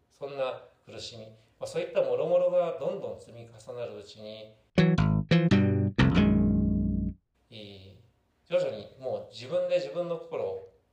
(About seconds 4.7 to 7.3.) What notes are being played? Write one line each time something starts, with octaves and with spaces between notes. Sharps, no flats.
E3 F#3
G#1
E3 F3
G2 B2 G3
F1 C2 F2
A#1 F#2 D#3 G#3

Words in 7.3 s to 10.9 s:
徐々にもう自分で自分の心を